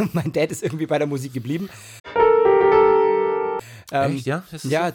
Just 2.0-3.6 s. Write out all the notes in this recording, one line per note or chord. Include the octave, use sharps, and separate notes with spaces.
A#4
A4
G4
G4
A4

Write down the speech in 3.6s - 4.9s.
Ähm, Echt, ja? Es Ja, so?